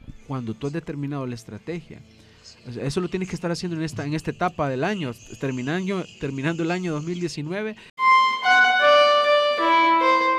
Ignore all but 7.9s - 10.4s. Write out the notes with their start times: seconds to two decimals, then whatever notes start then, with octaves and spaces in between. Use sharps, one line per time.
8.00 C6
8.44 F#5
8.82 D5
9.26 D5
9.60 E4
10.01 C5